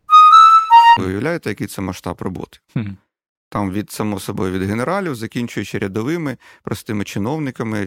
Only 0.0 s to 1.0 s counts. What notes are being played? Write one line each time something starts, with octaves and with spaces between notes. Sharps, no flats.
D#6
E6
A#5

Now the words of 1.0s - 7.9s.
Ви уявляєте, який це масштаб роботи? Mm-hmm. Там від само собою від генералів, закінчуючи рядовими, простими чиновниками,